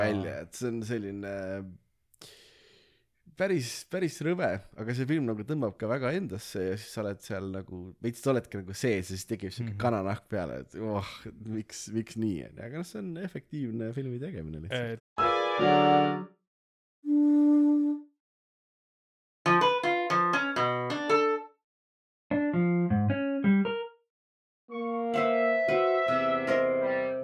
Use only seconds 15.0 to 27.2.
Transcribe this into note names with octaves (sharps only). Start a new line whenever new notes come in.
F4 G#4 A#4 B4 D5 G#5 E6
D3 F#3 C#4 A#4 F#5
D4
F3
B4
F4
F3
C#4
B2
D4
A4
D4
F3
G#2
C#4
G3
A#4
A#3 C#6
B4 C5 E5 F#5
F#4 B4 C5 F#5
E2 C3
A#4 C5 D#5
G3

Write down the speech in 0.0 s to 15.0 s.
välja, et see on selline äh, päris, päris rõve, aga see film nagu tõmbab ka väga endasse ja siis sa oled seal nagu, veits sa oledki nagu sees ja siis tekib siuke mm -hmm. kananahk peale, et oh, miks, miks nii, onju, aga noh, see on efektiivne filmi tegemine lihtsalt.